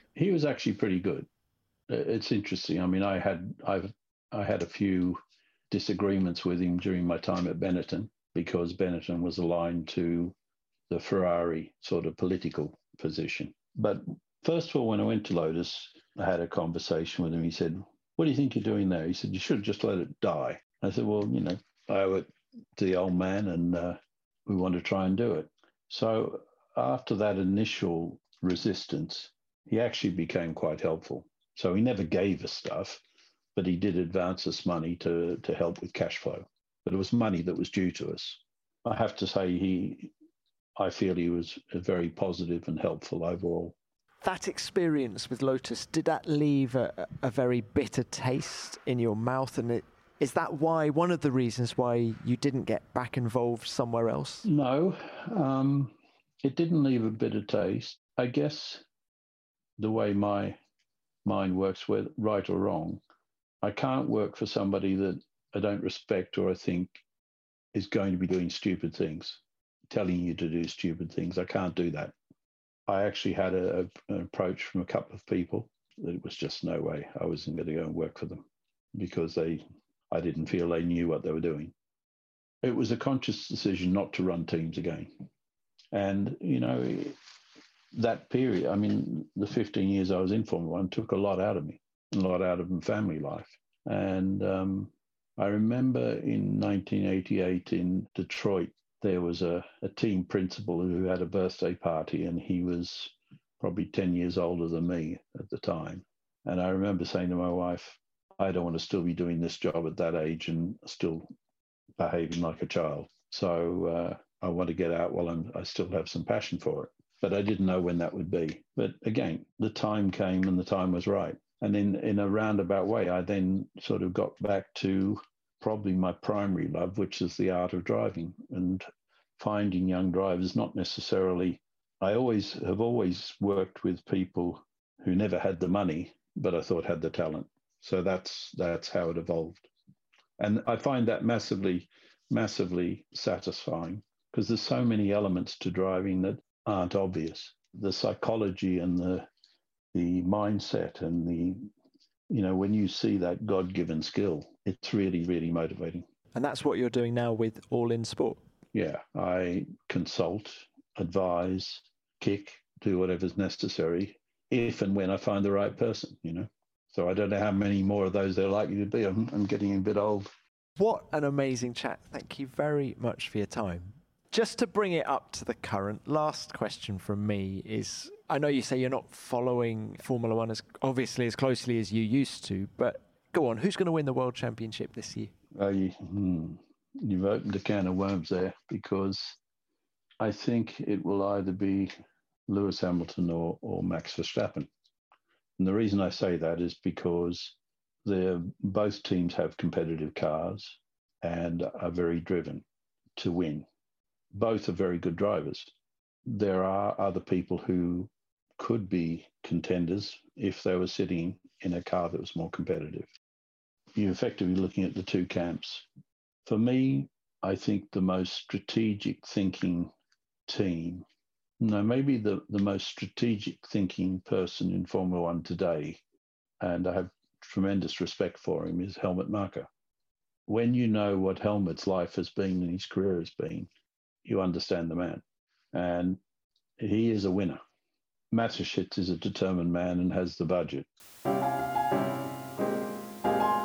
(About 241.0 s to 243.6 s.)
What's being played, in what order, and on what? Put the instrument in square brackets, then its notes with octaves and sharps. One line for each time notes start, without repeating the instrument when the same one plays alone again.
[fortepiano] C3 G3 C#4 E4 G4 [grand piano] F5
[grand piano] F5 G#5
F5
F5 G#5
[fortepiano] C3 G3 C#4 E4 G4
A#2 G#3 C4 G4
[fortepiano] A#2 G#3 C4 G4 [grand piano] F5 G#5
[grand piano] G#5 C6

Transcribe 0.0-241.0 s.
He was actually pretty good. It's interesting. I mean, I had I've I had a few disagreements with him during my time at Benetton because Benetton was aligned to the Ferrari sort of political position. But first of all, when I went to Lotus, I had a conversation with him. He said, What do you think you're doing there? He said, You should have just let it die. I said, Well, you know, I to the old man and uh, we want to try and do it. So after that initial resistance, he actually became quite helpful. So he never gave us stuff, but he did advance us money to, to help with cash flow. But it was money that was due to us. I have to say, he, I feel he was very positive and helpful overall. That experience with Lotus, did that leave a, a very bitter taste in your mouth? And it, is that why, one of the reasons why you didn't get back involved somewhere else? No, um, it didn't leave a bitter taste. I guess the way my mind works, whether right or wrong, I can't work for somebody that I don't respect or I think is going to be doing stupid things, telling you to do stupid things. I can't do that. I actually had a, a, an approach from a couple of people that it was just no way I wasn't going to go and work for them because they I didn't feel they knew what they were doing. It was a conscious decision not to run teams again. And, you know, that period, I mean, the 15 years I was in Formula One took a lot out of me, a lot out of my family life. And um, I remember in 1988 in Detroit, there was a, a team principal who had a birthday party, and he was probably 10 years older than me at the time. And I remember saying to my wife, I don't want to still be doing this job at that age and still behaving like a child. So uh, I want to get out while I'm, I still have some passion for it. But I didn't know when that would be. But again, the time came and the time was right. And in, in a roundabout way, I then sort of got back to probably my primary love, which is the art of driving and finding young drivers, not necessarily. I always have always worked with people who never had the money, but I thought had the talent. So that's that's how it evolved, and I find that massively, massively satisfying because there's so many elements to driving that aren't obvious. The psychology and the the mindset and the you know when you see that god-given skill it's really really motivating. And that's what you're doing now with all in sport? Yeah i consult advise kick do whatever's necessary if and when i find the right person you know so I don't know how many more of those there are likely to be. I'm, I'm getting a bit old. What an amazing chat. Thank you very much for your time. Just to bring it up to the current, last question from me is I know you say you're not following Formula One as obviously as closely as you used to, but go on, who's going to win the World Championship this year? Uh, you, hmm, you've opened a can of worms there because I think it will either be Lewis Hamilton or, or Max Verstappen. And the reason I say that is because they're, both teams have competitive cars and are very driven to win. Both are very good drivers. There are other people who could be contenders if they were sitting in a car that was more competitive. You're effectively looking at the two camps. For me, I think the most strategic thinking team no, maybe the, the most strategic thinking person in Formula One today, and I have tremendous respect for him, is Helmut Marko. When you know what Helmut's life has been and his career has been, you understand the man. And he is a winner. Mateschitz is a determined man and has the budget.